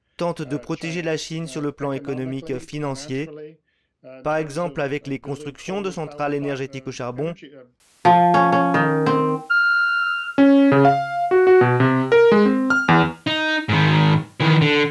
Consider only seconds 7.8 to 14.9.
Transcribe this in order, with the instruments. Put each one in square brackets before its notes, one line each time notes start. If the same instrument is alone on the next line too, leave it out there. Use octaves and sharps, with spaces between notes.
[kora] F3
C#4
C#4
D#3
C4
[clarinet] F6
[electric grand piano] C#4
C#3
F5
F#4
F#4
B2
C3
A#4
G#3
C4
F6
E2
[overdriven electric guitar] D#4
G#2 D#3
D#3 E3
D3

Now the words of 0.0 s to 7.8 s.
tente de protéger la Chine sur le plan économique, financier, par exemple avec les constructions de centrales énergétiques au charbon